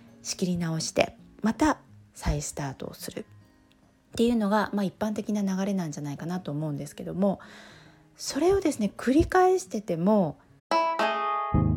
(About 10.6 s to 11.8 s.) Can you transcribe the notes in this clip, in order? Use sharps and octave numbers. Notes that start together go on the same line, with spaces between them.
E4
A3 G#4 D#5 D#6
D#2 G#2 C3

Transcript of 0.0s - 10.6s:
仕切り直してまた再スタートをするっていうのが、まあ、一般的な流れなんじゃないかなと思うんですけどもそれをですね繰り返してても